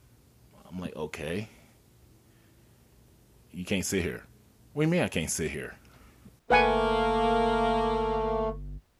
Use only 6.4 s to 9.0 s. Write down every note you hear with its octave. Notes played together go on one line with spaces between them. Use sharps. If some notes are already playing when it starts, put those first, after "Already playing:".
G1 A3 A#3 B4 F#5 G#5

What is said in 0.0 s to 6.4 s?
I'm like, okay, you can't sit here. What do you mean I can't sit here?